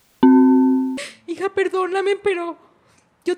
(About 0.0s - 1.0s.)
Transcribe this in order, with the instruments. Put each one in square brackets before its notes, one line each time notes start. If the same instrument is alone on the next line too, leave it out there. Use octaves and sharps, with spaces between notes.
[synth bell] C4